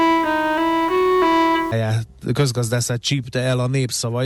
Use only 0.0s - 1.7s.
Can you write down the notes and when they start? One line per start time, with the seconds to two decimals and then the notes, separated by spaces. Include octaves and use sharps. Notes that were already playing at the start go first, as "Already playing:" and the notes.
Already playing: E4
0.25 D#4
0.57 E4
0.90 F#4
1.21 E4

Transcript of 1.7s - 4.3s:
közgazdászát csípte el a népszava,